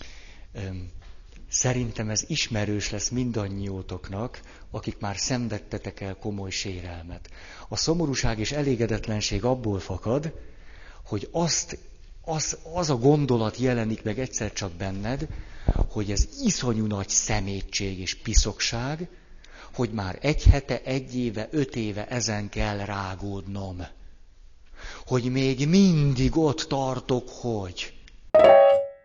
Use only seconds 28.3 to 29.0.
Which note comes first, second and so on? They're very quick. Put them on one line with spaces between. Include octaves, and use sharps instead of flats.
D#5 E5 C#5 G5